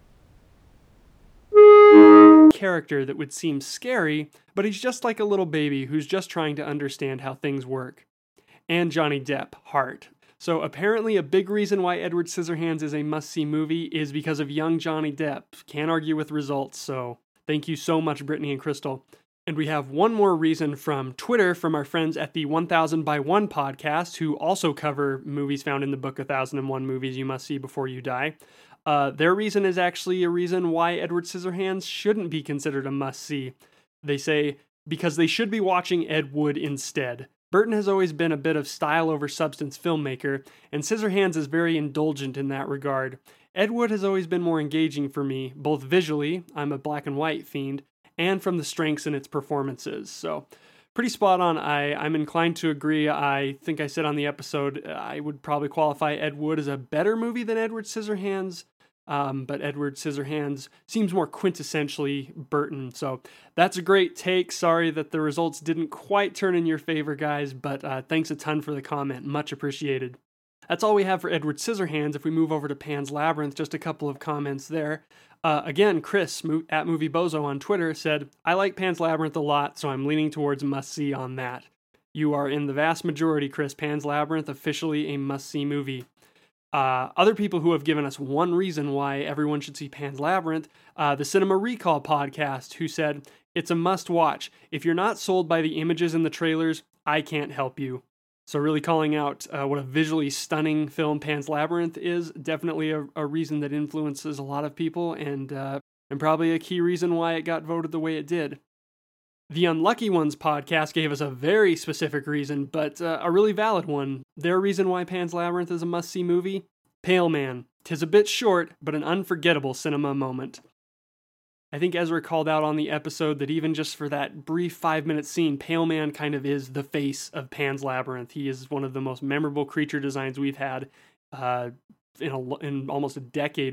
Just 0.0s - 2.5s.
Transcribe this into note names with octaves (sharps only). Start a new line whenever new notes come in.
G#4
D#4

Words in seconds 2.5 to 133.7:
character that would seem scary, but he's just like a little baby who's just trying to understand how things work. And Johnny Depp, heart. So apparently, a big reason why Edward Scissorhands is a must see movie is because of young Johnny Depp. Can't argue with results, so Thank you so much, Brittany and Crystal. And we have one more reason from Twitter from our friends at the 1000 by 1 podcast, who also cover movies found in the book 1001 Movies You Must See Before You Die. Uh, their reason is actually a reason why Edward Scissorhands shouldn't be considered a must see. They say, because they should be watching Ed Wood instead. Burton has always been a bit of style over substance filmmaker, and Scissorhands is very indulgent in that regard. Ed Wood has always been more engaging for me, both visually, I'm a black and white fiend, and from the strengths in its performances. So, pretty spot on. I, I'm inclined to agree. I think I said on the episode I would probably qualify Ed Wood as a better movie than Edward Scissorhands. Um, but Edward Scissorhands seems more quintessentially Burton. So that's a great take. Sorry that the results didn't quite turn in your favor, guys, but uh, thanks a ton for the comment. Much appreciated. That's all we have for Edward Scissorhands. If we move over to Pan's Labyrinth, just a couple of comments there. Uh, again, Chris at Movie Bozo on Twitter said, I like Pan's Labyrinth a lot, so I'm leaning towards must see on that. You are in the vast majority, Chris. Pan's Labyrinth, officially a must see movie. Uh, other people who have given us one reason why everyone should see Pan's Labyrinth, uh, the Cinema Recall podcast, who said, It's a must watch. If you're not sold by the images in the trailers, I can't help you. So, really calling out uh, what a visually stunning film Pan's Labyrinth is definitely a, a reason that influences a lot of people, and uh, and probably a key reason why it got voted the way it did. The Unlucky Ones podcast gave us a very specific reason, but uh, a really valid one. Their reason why Pan's Labyrinth is a must see movie Pale Man. Tis a bit short, but an unforgettable cinema moment. I think Ezra called out on the episode that even just for that brief five minute scene, Pale Man kind of is the face of Pan's Labyrinth. He is one of the most memorable creature designs we've had uh, in, a, in almost a decade